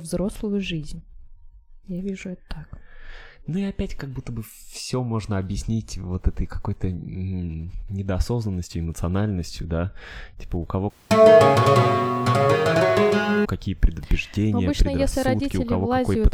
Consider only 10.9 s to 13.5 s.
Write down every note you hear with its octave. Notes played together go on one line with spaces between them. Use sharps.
A3
D#3
C#3
B2
C#3
B2
B2
C#3
D#3
E3
E3
F#3
G#3
G#3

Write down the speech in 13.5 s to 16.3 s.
какие предубеждения, Но обычно, если родители у кого какой влазят,